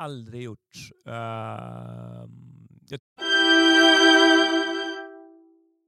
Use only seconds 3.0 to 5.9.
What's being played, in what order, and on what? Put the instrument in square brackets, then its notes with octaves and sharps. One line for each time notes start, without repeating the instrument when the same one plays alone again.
[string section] E4 G4 G6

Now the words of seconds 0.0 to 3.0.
aldrig gjort. Uh, jag